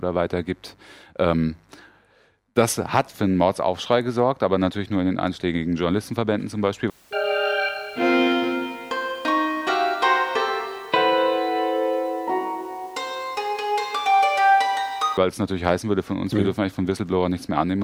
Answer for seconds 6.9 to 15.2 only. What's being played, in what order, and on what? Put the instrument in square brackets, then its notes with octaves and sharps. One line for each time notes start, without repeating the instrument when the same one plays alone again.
[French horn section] G#4 D5 D#5 [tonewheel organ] G5 F6
[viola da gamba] C4 F4 A#4
[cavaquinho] C5
D#4 C#6
F#4 G4 E5 F5
F#4 C5 G5 A#5
G4 A4 E5
[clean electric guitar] E4 B4 [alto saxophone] A4 [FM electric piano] C5 F#5
[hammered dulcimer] F#4 A#5
[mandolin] C5
G#4
G#4
C5
D6
G5
D5
G4
B5
A#5
D#6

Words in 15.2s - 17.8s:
weil es natürlich heißen würde von uns, wir dürfen eigentlich von Whistleblower nichts mehr annehmen